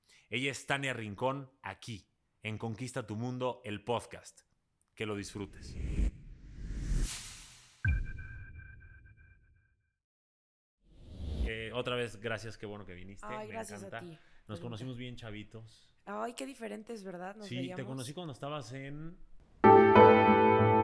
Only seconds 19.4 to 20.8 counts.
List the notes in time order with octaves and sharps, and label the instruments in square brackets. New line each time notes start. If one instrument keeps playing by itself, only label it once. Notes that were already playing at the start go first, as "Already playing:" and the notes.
[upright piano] A2 G4 A4
A2 A4 B4
A2
A2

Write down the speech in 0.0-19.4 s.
Ella es Tania Rincón aquí, en Conquista tu Mundo, el podcast. Que lo disfrutes. Otra vez, gracias, qué bueno que viniste. Ay, Me gracias a encanta. ti, Nos Felipe. conocimos bien chavitos. Ay, qué diferentes, ¿verdad? Nos sí, te veíamos. conocí cuando estabas en